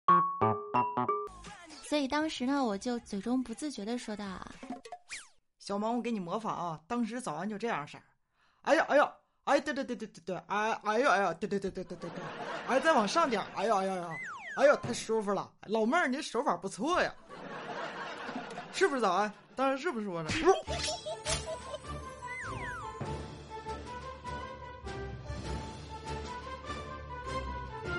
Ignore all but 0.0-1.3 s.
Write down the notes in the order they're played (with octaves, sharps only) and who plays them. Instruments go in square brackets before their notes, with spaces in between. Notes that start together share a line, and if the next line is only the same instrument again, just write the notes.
[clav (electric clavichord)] F3 [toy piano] C#6
[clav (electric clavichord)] A2 [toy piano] G#4
[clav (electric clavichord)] B2 [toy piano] B5
[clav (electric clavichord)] B2
[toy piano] G#4